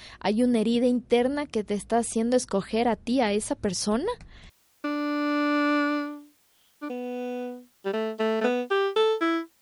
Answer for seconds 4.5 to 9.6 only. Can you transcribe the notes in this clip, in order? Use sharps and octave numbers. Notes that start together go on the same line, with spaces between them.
D4
D4
B3
G3
A3
A3
A3
B3
G4
A4
E4